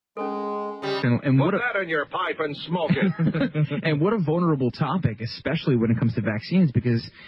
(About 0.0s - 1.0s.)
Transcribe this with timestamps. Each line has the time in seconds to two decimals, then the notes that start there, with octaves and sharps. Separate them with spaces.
0.17 G#3 C#4 A4
0.82 C#3 G3